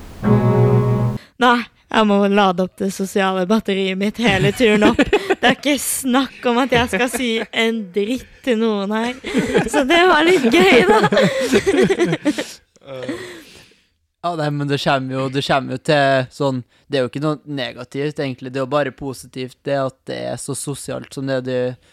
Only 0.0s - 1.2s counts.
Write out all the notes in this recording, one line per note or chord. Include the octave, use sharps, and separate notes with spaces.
A#1 B2 F#3 G#3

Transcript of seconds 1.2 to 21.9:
Nei, jeg må lade opp det sosiale batteriet mitt hele turen opp. Det er ikke snakk om at jeg skal si en dritt til noen her. Så det var litt gøy, da. Ja, nei, men det kommer jo, det kommer jo til sånn Det er jo ikke noe negativt, egentlig. Det er jo bare positivt, det at det er så sosialt som det er.